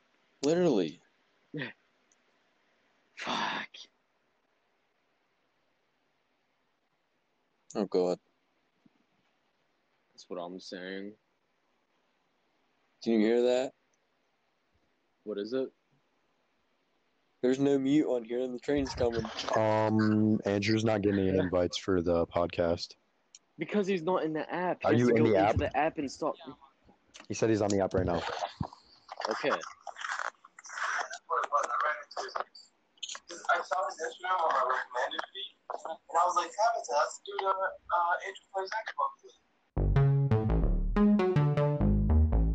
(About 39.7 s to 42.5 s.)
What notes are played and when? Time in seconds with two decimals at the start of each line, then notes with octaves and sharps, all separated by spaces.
39.77 G1
39.96 C#3
40.31 A2
40.49 A1
40.62 D1
40.96 G#3
41.19 F#3
41.36 D3
41.57 D3
41.80 G#1
42.09 D#2
42.32 A1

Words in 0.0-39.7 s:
Literally. Fuck. Oh god. That's what I'm saying. Can you hear that? What is it? There's no mute on here and the train's coming. Um, Andrew's not getting any invites for the podcast. Because he's not in the app. He Are has you to in go the into app? the app and stop. He said he's on the app right now. Okay. I saw his Instagram on my recommended feed, and I was like, Habitat, let's do the uh, Andrew plays Xbox.